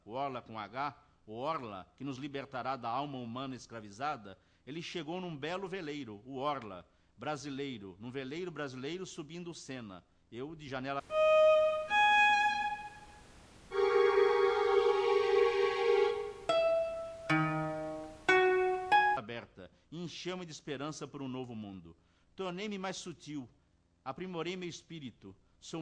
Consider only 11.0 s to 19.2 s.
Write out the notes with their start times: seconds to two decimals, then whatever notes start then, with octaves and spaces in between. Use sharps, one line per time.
11.11 D#5
11.90 G#5
13.69 G4 G#4 A#4 C#6
16.49 E5
17.29 D#3
18.29 F#4
18.92 G#5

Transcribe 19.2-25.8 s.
aberta, e encheu-me de esperança por um novo mundo. Tornei-me mais sutil, aprimorei meu espírito, sou